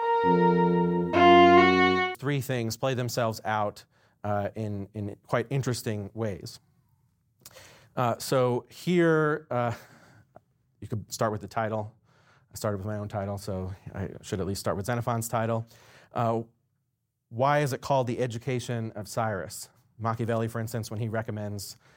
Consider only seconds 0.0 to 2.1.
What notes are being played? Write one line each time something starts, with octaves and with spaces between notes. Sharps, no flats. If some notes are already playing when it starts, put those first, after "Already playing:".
Already playing: A#4
F2
F#2 F4
F#4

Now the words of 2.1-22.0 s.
three things play themselves out uh, in, in quite interesting ways. Uh, so here, uh, you could start with the title. I started with my own title, so I should at least start with Xenophon's title. why is it called the education of Cyrus? Machiavelli, for instance, when he recommends